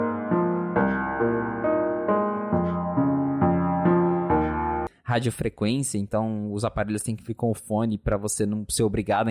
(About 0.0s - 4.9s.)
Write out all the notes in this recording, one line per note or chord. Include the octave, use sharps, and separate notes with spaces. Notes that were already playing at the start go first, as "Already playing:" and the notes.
Already playing: G#2 A#3
F3
C2
A#2
D#4
G#3
F2
C#3
F2
F3
D#2